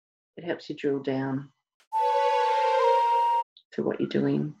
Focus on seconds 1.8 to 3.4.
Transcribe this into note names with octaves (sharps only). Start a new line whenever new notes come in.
B4 C#5 A5
A#4 C5
C6
A#5